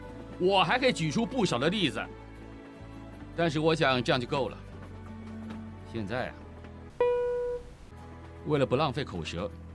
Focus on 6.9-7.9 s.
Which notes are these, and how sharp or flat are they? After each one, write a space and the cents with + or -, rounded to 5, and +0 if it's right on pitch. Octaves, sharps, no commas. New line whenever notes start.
B4 -20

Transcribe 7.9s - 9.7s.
为了不浪费口舌，